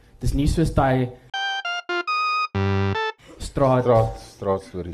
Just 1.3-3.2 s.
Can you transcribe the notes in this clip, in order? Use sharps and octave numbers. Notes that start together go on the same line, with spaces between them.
G5
F5
F4
D#6
G2
A4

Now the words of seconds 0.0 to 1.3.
Dis nie soos daai